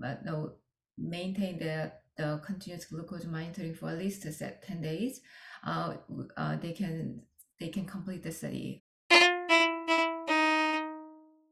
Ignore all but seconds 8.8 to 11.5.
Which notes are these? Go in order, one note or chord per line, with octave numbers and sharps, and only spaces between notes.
F4
E4
E4
D#4